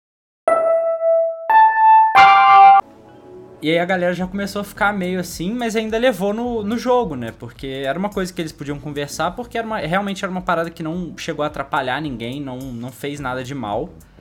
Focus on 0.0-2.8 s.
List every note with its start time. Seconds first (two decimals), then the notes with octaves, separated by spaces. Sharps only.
0.48 E5
1.50 A5
2.15 G5 C6 D6 F6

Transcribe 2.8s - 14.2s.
E aí a galera já começou a ficar meio assim, mas ainda levou no, no jogo, né? Porque era uma coisa que eles podiam conversar, porque era uma- realmente era uma parada que não chegou a atrapalhar ninguém, não, não fez nada de mal.